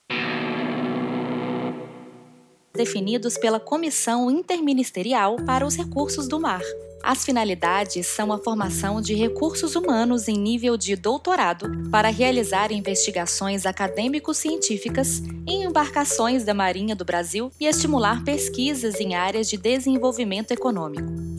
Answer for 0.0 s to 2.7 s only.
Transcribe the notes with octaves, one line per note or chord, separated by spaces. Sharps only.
D#2 B2